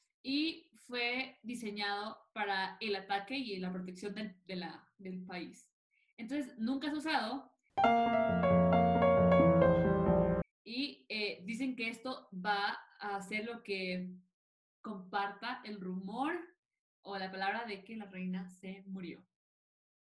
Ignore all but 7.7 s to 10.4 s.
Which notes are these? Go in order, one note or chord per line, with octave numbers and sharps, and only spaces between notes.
G5
A#3 F5
A#3
E5
F2
C#5
F2
A#3 F5
A#3
C#5
F2
C#5
E3
A#1 C5
G3
A#1